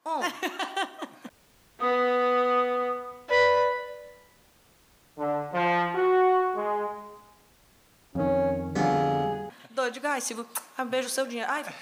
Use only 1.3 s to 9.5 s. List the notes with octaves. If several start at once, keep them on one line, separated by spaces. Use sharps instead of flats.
B3 D#6
B4 D5 B5
D3
F3
F#4
G#3
F2 D#3 C#4
F2 D3 G3 B3 G#4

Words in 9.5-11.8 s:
Doido, digo, ai, Silvio, ah, beijo o seu dinheiro. Ai,